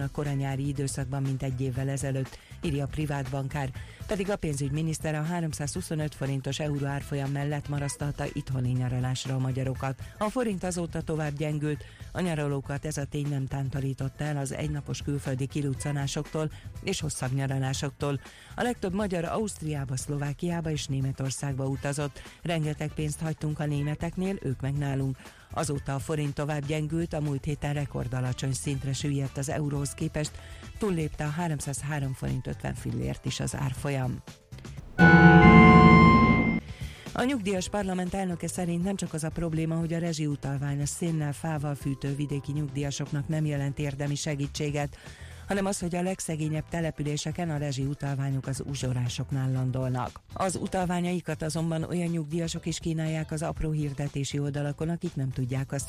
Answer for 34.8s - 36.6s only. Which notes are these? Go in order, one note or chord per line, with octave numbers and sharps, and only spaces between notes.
E2 D3 E3 F3 F#5
A#1 A3 C6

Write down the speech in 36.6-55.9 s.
A nyugdíjas parlament elnöke szerint nem csak az a probléma, hogy a rezsiutalvány a szénnel, fával fűtő vidéki nyugdíjasoknak nem jelent érdemi segítséget, hanem az, hogy a legszegényebb településeken a rezsi utalványok az uzsorásoknál landolnak. Az utalványaikat azonban olyan nyugdíjasok is kínálják az apró hirdetési oldalakon, akik nem tudják azt